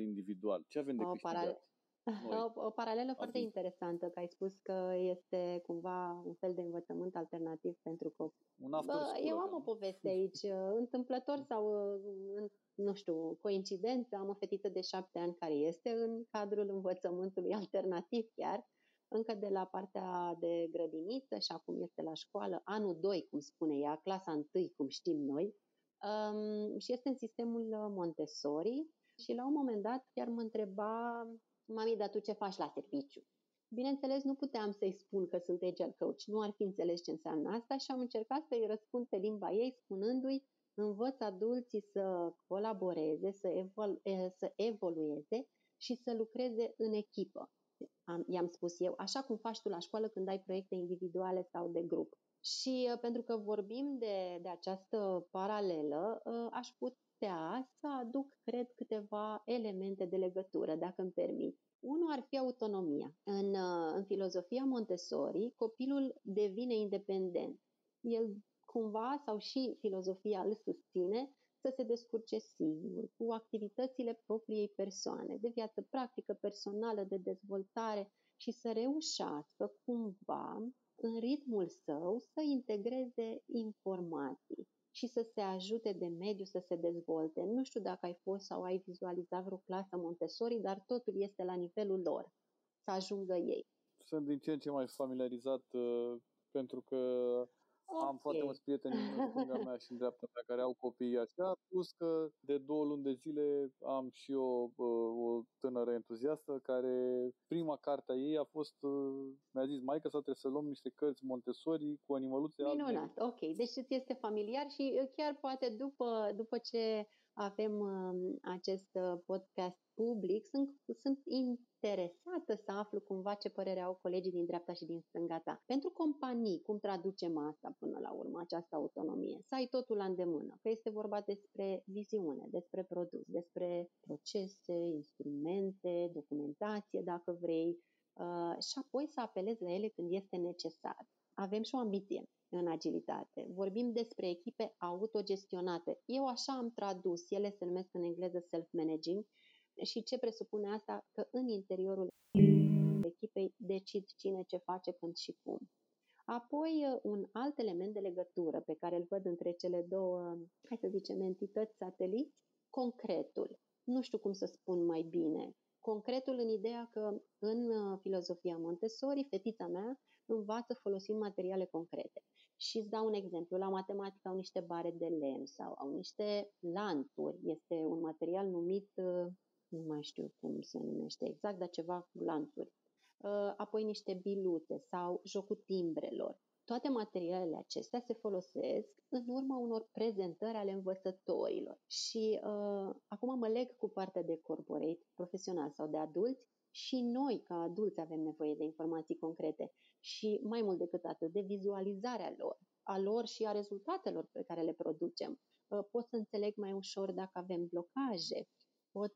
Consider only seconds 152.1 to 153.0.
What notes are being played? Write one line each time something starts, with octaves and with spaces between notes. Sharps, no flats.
D#3 G3 G#3